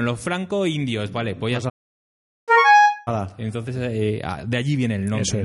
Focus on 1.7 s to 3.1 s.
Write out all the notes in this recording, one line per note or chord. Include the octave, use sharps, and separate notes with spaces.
A#4
C#6
G#5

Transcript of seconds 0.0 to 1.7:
Los franco-indios. Vale, pues ya está.